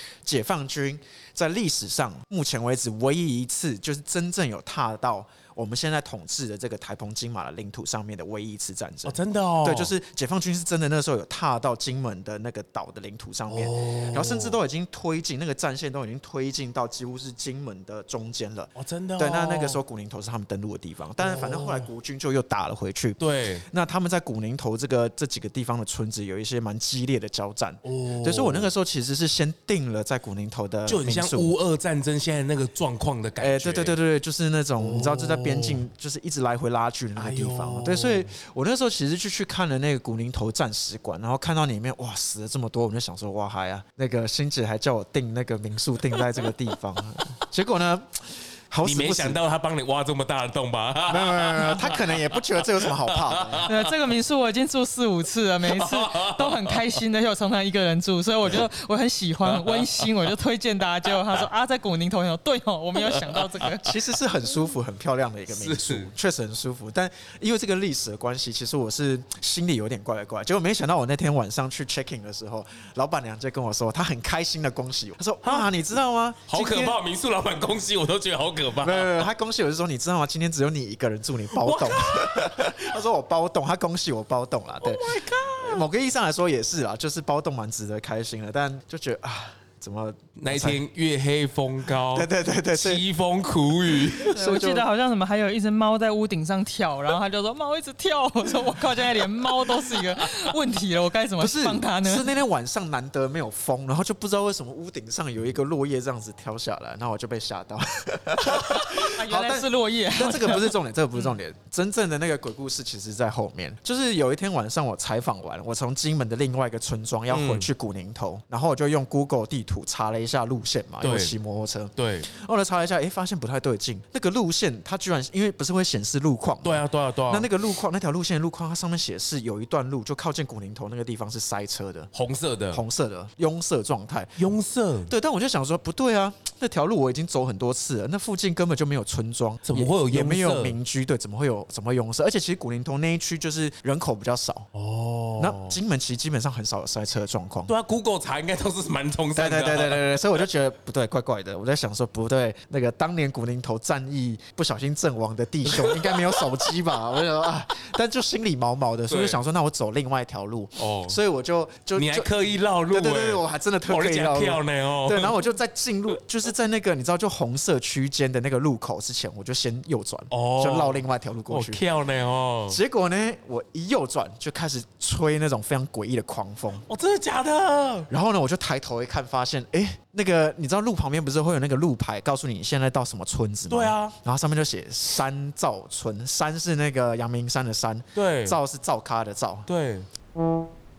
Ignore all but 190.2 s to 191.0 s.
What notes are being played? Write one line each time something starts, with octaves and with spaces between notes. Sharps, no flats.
E3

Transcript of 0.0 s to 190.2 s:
解放军在历史上目前为止唯一一次，就是真正有踏到我们现在统治的这个台澎金马的领土上面的唯一一次战争。哦，真的哦，对，就是解放军是真的那时候有踏到金门的那个岛的领土上面，然后甚至都已经推进那个战线，都已经推进到几乎是金门的中间了。哦，真的。对，那那个时候古宁头是他们登陆的地方，但是反正后来国军就又打了回去。对，那他们在古宁头这个这几个地方的村子有一些蛮激烈的交战。哦，对，所以我那个时候其实是先定了在古宁头的，就很像乌俄战争现在那个状况的感觉。哎，对对对对，就是那种、哦、你知道就在边境，就是一直来回拉锯的那个地方。哎、对，所以我那时候其实就去看了那个古宁头战史馆，然后看到里面哇死了这么多，我就想说哇嗨啊，那个欣姐还叫我订那个民宿订在这个地方，结果呢？好死死，你没想到他帮你挖这么大的洞吧？没有没有没有，他可能也不觉得这有什么好怕的。对， 这个民宿我已经住四五次了，每一次都很开心的，有常常一个人住，所以我觉得我很喜欢，很 温馨，我就推荐大家。结果他说啊，在古宁头有对哦，我没有想到这个，其实是很舒服、很漂亮的一个民宿，确实很舒服。但因为这个历史的关系，其实我是心里有点怪怪。结果没想到我那天晚上去 check in 的时候，老板娘就跟我说，她很开心的恭喜我。她说啊，你知道吗？好可怕，民宿老板恭喜我都觉得好可怕。没有没有，他。恭喜我是说，你知道吗？今天只有你一个人住，你包栋。他说我包栋，他恭喜我包栋了。对，oh、某个意义上来说也是啦，就是包栋蛮值得开心的，但就觉得啊。怎么那一天月黑风高？对对对对，凄风苦雨。我记得好像什么，还有一只猫在屋顶上跳，然后他就说猫一直跳。我说我靠，现在连猫都是一个问题了，我该怎么帮他呢？是那天晚上难得没有风，然后就不知道为什么屋顶上有一个落叶这样子飘下来，然后我就被吓到。原来是落叶。但这个不是重点，这个不是重点。真正的那个鬼故事其实在后面。就是有一天晚上我采访完，我从金门的另外一个村庄要回去古宁头，然后我就用 Google 地图。查了一下路线嘛，因为骑摩托车。对，后来查了一下，哎，发现不太对劲。那个路线它居然因为不是会显示路况？对啊，对啊，对啊。那那个路况，那条路线的路况，它上面写是有一段路就靠近古宁头那个地方是塞车的，红色的，红色的，拥塞状态，拥塞。对，但我就想说，不对啊，那条路我已经走很多次了，那附近根本就没有村庄，怎么会有？也没有民居，对，怎么会有？怎么会拥塞？而且其实古林头那一区就是人口比较少哦。那金门其实基本上很少有塞车的状况。对啊，Google 查应该都是蛮通的。对对对对对对，所以我。就觉得 不对，怪怪的。我在想说，不对，那个当年古宁头战役不小心阵亡的弟兄，应该没有手机吧？我就说啊，但就心里毛毛的，所以就想说，那我走另外一条路。哦，所以我就就你还刻意绕路？对对对，我还真的特意绕路。哦，对，然后我就在进入，就是在那个你知道，就红色区间的那个路口之前，我就先右转，哦，就绕另外一条路过去。跳呢哦，结果呢，我一右转就开始吹那种非常诡异的狂风。哦，真的假的？然后呢，我就抬头一看，发现哎。那个你知道路旁边不是会有那个路牌，告诉你现在到什么村子吗？对啊，然后上面就写山灶村，山是那个阳明山的山，对，灶是灶咖的灶，对，